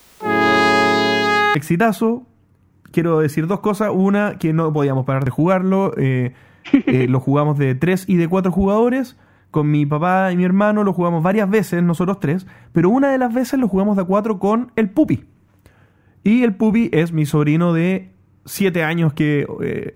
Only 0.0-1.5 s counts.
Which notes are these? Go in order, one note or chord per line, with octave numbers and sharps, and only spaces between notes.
A2 F#3 C#4 E4 G#4